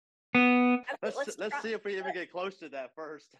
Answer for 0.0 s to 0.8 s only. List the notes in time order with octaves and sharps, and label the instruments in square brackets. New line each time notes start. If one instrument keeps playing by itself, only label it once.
[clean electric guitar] B3